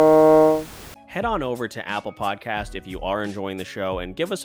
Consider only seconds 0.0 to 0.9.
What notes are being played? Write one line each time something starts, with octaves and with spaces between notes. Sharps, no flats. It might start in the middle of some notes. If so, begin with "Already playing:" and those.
Already playing: D#3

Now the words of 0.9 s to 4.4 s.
Head on over to Apple Podcast if you are enjoying the show and give us